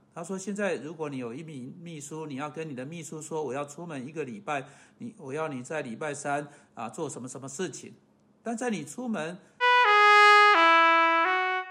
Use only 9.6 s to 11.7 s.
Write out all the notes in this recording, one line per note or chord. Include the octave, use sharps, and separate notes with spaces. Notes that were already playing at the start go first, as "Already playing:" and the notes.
Already playing: B4
G#4
E4
F#4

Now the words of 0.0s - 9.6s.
他说，现在如果你有一名秘书，你要跟你的秘书说，我要出门一个礼拜，你我要你在礼拜三啊做什么什么事情。但在你出门